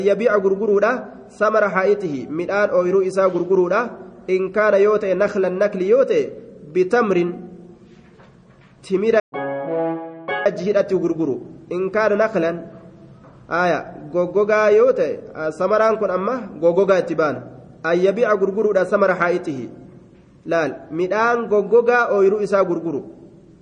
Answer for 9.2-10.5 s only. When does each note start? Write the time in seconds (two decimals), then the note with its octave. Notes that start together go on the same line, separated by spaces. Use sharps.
9.33 C#3 G#4 C#5 F#5 C#6
9.64 E3
10.28 G#4 C#5 F#5 C#6